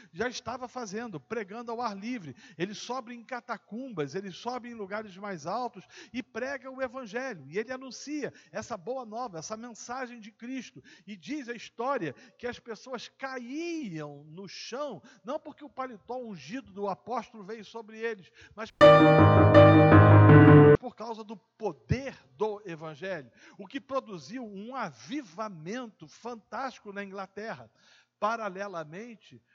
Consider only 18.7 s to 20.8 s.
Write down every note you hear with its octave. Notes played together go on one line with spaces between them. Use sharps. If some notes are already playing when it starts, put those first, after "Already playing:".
D#3 D5
D#3
G#2
G#2
D#3 D5
D#3
G#2
G#2
D3
D3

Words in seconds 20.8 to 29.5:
por causa do poder do evangelho. Evangelho, o que produziu um avivamento fantástico na Inglaterra. Paralelamente,